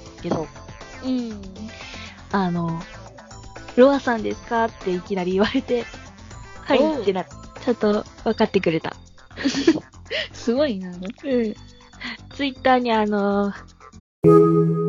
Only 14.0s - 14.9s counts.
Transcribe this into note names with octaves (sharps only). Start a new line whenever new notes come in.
E3 G#4